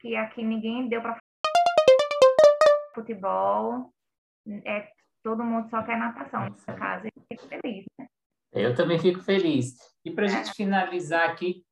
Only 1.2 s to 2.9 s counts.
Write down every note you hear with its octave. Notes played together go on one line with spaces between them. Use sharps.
D#5
F5
F5
D#5
C5
D5
D5
C5
D#5
D5
D#5
D5